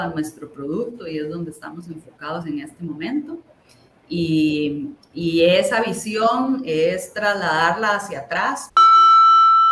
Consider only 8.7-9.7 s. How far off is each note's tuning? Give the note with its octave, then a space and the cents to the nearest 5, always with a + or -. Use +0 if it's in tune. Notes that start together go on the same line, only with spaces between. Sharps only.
E6 +15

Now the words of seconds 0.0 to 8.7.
a nuestro producto y es donde estamos enfocados en este momento. Y, y esa visión es trasladarla hacia atrás